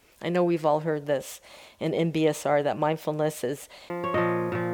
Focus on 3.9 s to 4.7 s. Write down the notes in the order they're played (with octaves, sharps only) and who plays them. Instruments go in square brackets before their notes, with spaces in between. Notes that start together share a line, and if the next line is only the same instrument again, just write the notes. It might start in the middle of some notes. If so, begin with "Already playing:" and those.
Already playing: [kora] F3
C#5
A#2 F3 D#5
A#2 F3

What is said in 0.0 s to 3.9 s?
I know we've all heard this in MBSR that mindfulness is